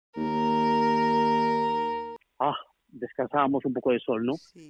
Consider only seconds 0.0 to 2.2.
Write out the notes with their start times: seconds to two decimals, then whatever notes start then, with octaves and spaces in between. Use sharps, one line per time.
0.17 D#2 A#4